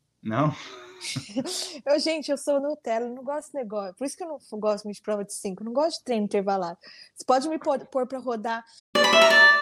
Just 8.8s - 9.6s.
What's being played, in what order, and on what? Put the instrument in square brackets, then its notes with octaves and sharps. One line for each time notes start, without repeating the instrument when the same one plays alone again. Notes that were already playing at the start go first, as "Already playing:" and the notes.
[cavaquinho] D5
B5
E5
A#5
D5